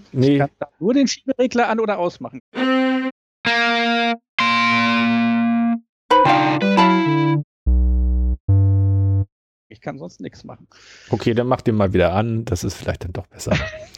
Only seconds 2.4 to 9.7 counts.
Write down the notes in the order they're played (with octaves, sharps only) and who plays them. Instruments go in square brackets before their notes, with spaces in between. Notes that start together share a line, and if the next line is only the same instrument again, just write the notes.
[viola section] C4
[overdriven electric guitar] A#3
A#3 C6
[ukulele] D#4 B4 B5 [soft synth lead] C5
[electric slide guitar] C#3 D4 D#4 [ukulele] F4 F5 [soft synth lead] G5
[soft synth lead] G3 [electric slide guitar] B4
[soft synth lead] F#3 [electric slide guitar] E4 [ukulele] F5 A5 B5
[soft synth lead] D3
[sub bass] B1
G2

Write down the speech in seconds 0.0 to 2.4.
Ich Nee, kann da nur den Schieberegler an- oder ausmachen.